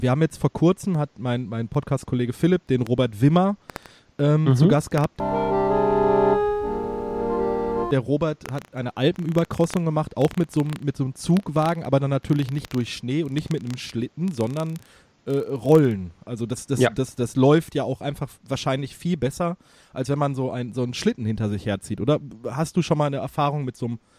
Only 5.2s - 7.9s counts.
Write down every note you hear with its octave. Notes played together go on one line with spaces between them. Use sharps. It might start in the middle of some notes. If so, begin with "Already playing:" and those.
Already playing: C3 G3 D4
A#4
G4
G#4
A#2 G3 A#3 D4
F4
G4
F4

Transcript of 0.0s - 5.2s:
Wir haben jetzt vor kurzem, hat mein, mein Podcast-Kollege Philipp den Robert Wimmer ähm, mhm. zu Gast gehabt.